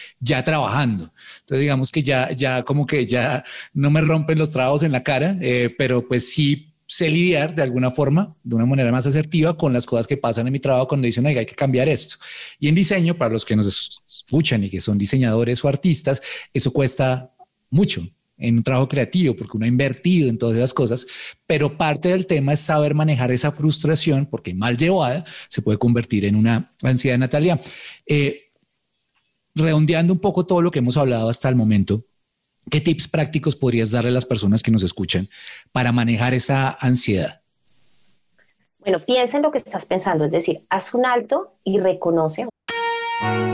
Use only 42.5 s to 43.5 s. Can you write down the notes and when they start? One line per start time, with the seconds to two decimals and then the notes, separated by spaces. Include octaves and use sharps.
42.70 A#4
43.20 A2 F#4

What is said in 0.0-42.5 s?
ya trabajando. Entonces digamos que ya, ya como que ya no me rompen los trabajos en la cara, eh, pero pues sí sé lidiar de alguna forma, de una manera más asertiva con las cosas que pasan en mi trabajo cuando dicen, oiga, hay que cambiar esto. Y en diseño, para los que nos escuchan y que son diseñadores o artistas, eso cuesta mucho en un trabajo creativo, porque uno ha invertido en todas esas cosas, pero parte del tema es saber manejar esa frustración, porque mal llevada se puede convertir en una ansiedad, Natalia. Eh, redondeando un poco todo lo que hemos hablado hasta el momento, ¿Qué tips prácticos podrías darle a las personas que nos escuchan para manejar esa ansiedad? Bueno, piensa en lo que estás pensando, es decir, haz un alto y reconoce, o